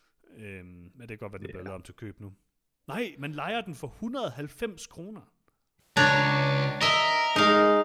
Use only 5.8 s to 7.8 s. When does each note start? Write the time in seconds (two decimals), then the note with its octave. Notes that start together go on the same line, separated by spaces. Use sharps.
5.97 C#2 D4 C#5 A#5
6.81 A#4 D#5 E5
7.36 G#3 D#4 F5